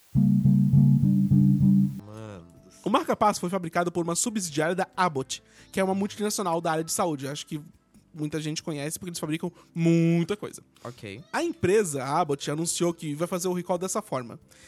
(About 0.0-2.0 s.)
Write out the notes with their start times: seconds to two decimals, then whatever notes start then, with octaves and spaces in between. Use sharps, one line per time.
0.15 C#3 G3 A#3
0.45 C#3 G3 A#3
0.73 C#3 G3 A#3
1.02 C#3 G3 D4
1.31 C#3 G3 D4
1.60 C#3 G3 D4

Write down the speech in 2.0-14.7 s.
Mano. O marca-passo foi fabricado por uma subsidiária da Abbott, que é uma multinacional da área de saúde. Acho que muita gente conhece porque eles fabricam muita coisa. Ok. A empresa, a Abbott, anunciou que vai fazer o recall dessa forma.